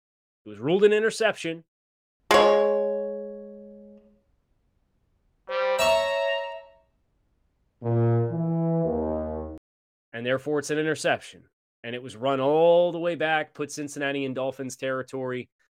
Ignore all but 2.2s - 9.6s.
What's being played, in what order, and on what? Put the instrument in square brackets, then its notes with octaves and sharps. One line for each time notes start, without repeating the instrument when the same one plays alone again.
[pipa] G#3 C#5
[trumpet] G3 [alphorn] C5
[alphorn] C#5 [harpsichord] E5 A5 C#6 [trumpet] A#5
[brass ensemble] A#2
E3
D#2